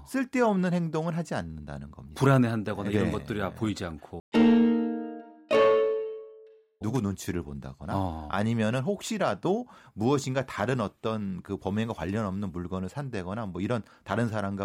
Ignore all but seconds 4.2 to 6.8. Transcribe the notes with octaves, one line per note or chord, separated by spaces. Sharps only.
A#3 D#4 A4
A4 C#5 D#5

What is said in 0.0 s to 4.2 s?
쓸데없는 행동을 하지 않는다는 겁니다. 불안해한다거나 이런 네. 것들이 보이지 않고.